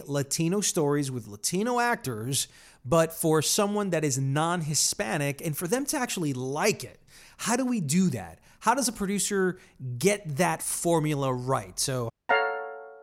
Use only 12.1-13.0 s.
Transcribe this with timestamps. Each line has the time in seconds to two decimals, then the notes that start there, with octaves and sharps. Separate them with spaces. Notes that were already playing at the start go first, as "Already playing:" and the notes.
12.29 A4 C#5 F5 F#5 A5 A#5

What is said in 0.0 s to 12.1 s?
Latino stories with Latino actors, but for someone that is non Hispanic and for them to actually like it. How do we do that? How does a producer get that formula right? So,